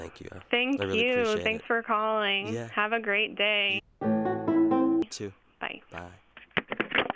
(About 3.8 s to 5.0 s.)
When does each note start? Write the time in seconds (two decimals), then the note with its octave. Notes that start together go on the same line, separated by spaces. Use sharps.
4.01 A2 E3 G4
4.25 F#4
4.48 E4
4.71 C4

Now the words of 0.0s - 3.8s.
Thank you. Thank I really you. Thanks it. for calling. Yeah. Have a great day.